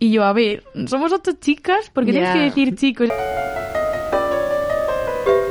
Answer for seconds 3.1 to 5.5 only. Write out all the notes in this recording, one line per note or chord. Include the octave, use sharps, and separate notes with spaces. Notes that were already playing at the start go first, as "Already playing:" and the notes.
Already playing: A4 C#5 E5 F5 G#5
F#5
F5
E5
D#5
D#5
C#4 F4 A#4 D5
C#5
D5
D#5
C5
B4
G4 B4 C5 E5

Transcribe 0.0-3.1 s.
Y yo, a ver, somos ocho chicas, porque tienes Ya. que decir chicos?